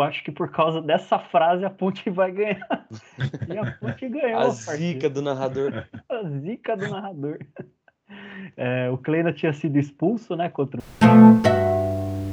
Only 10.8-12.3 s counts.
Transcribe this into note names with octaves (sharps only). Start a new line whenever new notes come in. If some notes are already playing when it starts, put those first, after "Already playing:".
B2 F3 A3
G2 F#4 E5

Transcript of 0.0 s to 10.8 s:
acho que por causa dessa frase a Ponte vai ganhar. e a Ponte ganhou. A zica do narrador. A zica do narrador. É, o Kleina tinha sido expulso né, contra